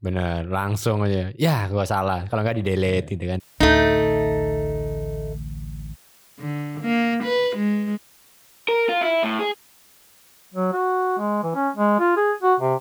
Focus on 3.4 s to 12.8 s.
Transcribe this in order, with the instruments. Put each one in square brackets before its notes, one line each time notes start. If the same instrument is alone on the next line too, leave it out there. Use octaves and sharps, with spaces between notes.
[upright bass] A1 D2 [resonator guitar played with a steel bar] A3 D#4
[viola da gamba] D3
A#3
B4
G#3
[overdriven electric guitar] A#4
F4
E4
A2
G#4
[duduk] F#3
F#4
G#3
E3
C#4
G#3
F4
G#4
F#4
C3